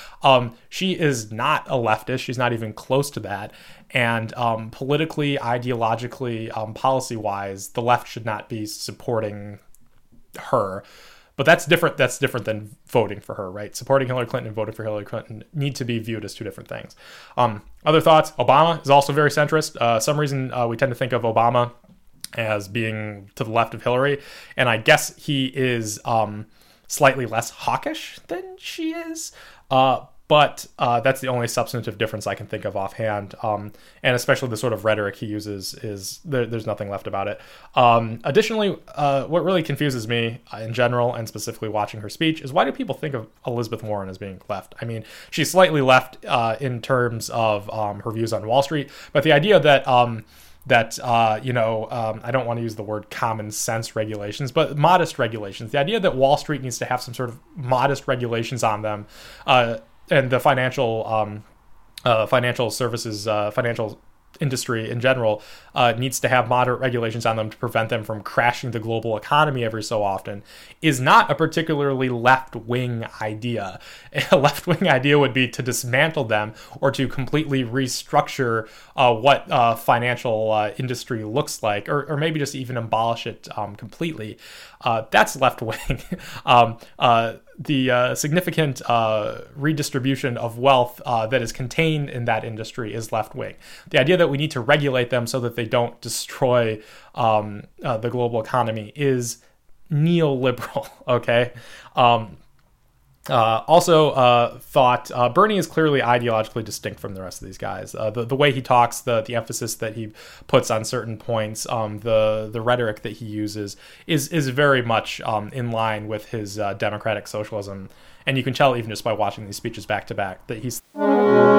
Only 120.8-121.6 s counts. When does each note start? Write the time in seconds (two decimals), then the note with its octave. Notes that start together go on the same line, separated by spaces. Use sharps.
120.97 G#3 D4
121.05 C#4
121.13 B3
121.20 B2 C#4